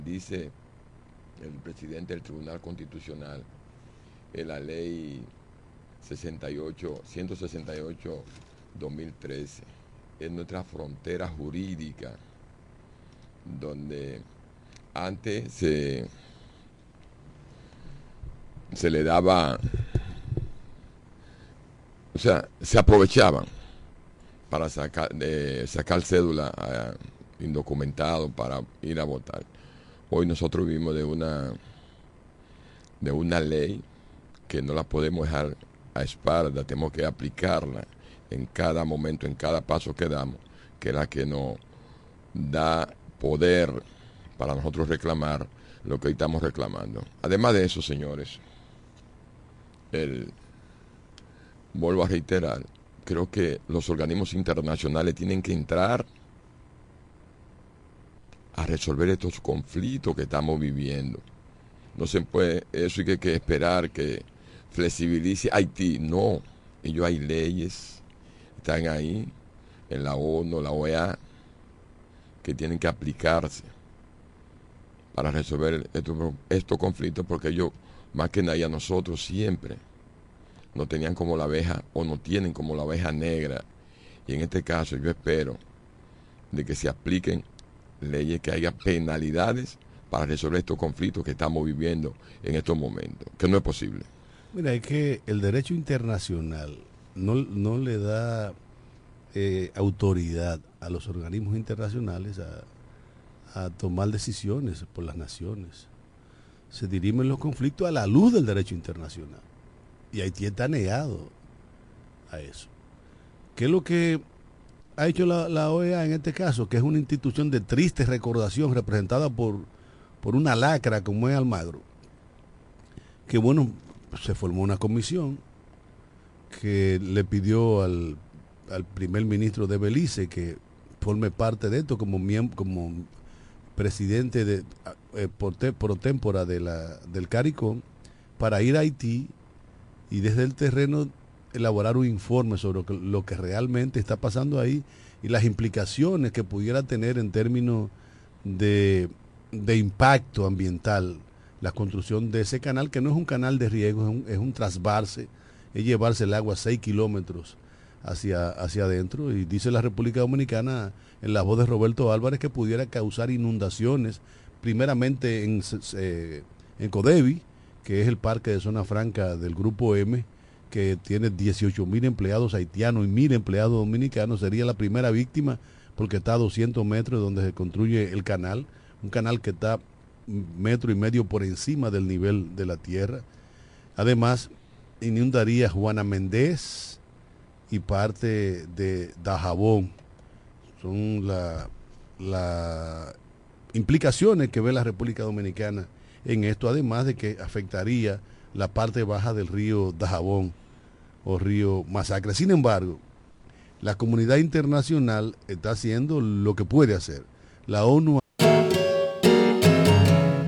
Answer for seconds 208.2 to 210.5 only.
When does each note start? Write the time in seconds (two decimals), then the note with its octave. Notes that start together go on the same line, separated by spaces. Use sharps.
208.39 A2 D#3 A#3 F#4 G#4 E5
208.70 G4 C#5
209.23 G3 A#3 D4 F#4 G#4
209.62 D#3 E3 G#3 A3 C4
209.85 G2 C#3 A#5
210.05 C#3 E3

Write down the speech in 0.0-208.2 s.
dice el presidente del Tribunal Constitucional, en la ley 68, 168-2013, es nuestra frontera jurídica donde antes se, se le daba, o sea, se aprovechaban para sacar, de sacar cédula a indocumentados para ir a votar. Hoy nosotros vivimos de una, de una ley que no la podemos dejar a espalda, tenemos que aplicarla en cada momento, en cada paso que damos, que es la que nos da poder para nosotros reclamar lo que estamos reclamando. Además de eso, señores, el, vuelvo a reiterar, creo que los organismos internacionales tienen que entrar a resolver estos conflictos que estamos viviendo. No se puede, eso hay que, que esperar que flexibilice Haití. No, ellos hay leyes, están ahí, en la ONU, la OEA, que tienen que aplicarse para resolver estos, estos conflictos, porque ellos, más que nadie a nosotros, siempre no tenían como la abeja o no tienen como la abeja negra. Y en este caso yo espero de que se apliquen leyes, que haya penalidades para resolver estos conflictos que estamos viviendo en estos momentos, que no es posible. Mira, es que el derecho internacional no, no le da eh, autoridad a los organismos internacionales a, a tomar decisiones por las naciones. Se dirimen los conflictos a la luz del derecho internacional. Y Haití está negado a eso. ¿Qué es lo que ha hecho la, OEA en este caso, que es una institución de triste recordación representada por, por una lacra como es Almagro, que bueno, se formó una comisión que le pidió al, al primer ministro de Belice que forme parte de esto como miembro, como presidente de eh, por, te- de la, del CARICOM para ir a Haití y desde el terreno elaborar un informe sobre lo que, realmente está pasando ahí y las implicaciones que pudiera tener en términos de, de impacto ambiental la construcción de ese canal, que no es un canal de riego, es un, trasvarse, es llevarse el agua 6 kilómetros hacia, hacia adentro. Y dice la República Dominicana, en la voz de Roberto Álvarez, que pudiera causar inundaciones, primeramente en, eh, en Codevi, que es el parque de zona franca del Grupo M, que tiene 18 mil empleados haitianos y mil empleados dominicanos, sería la primera víctima porque está a 200 metros de donde se construye el canal, un canal que está metro y medio por encima del nivel de la tierra. Además, inundaría Juana Méndez y parte de Dajabón. Son las la implicaciones que ve la República Dominicana en esto, además de que afectaría la parte baja del río Dajabón o río Masacre. Sin embargo, la comunidad internacional está haciendo lo que puede hacer. La ONU